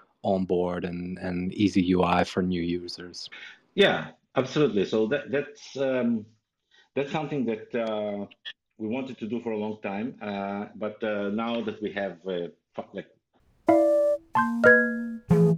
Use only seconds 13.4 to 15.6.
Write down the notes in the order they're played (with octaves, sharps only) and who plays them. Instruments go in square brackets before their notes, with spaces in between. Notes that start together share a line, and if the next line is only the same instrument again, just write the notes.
[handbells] E4 E5 F5 [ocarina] D5
[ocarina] A#3 [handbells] A5 C6 G6
[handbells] B4 D#5 [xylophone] F6 G#6
[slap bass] E3 F3 A3 [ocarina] G#4